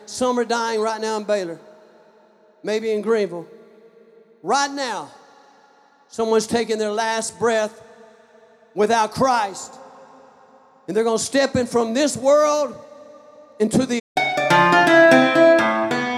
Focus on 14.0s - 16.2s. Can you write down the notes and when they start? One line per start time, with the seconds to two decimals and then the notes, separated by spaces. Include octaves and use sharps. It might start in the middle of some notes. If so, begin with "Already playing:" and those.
14.17 F#5
14.37 D5
14.50 F3
14.72 F4
14.87 E4
15.11 C4
15.35 E4
15.59 A2
15.91 B3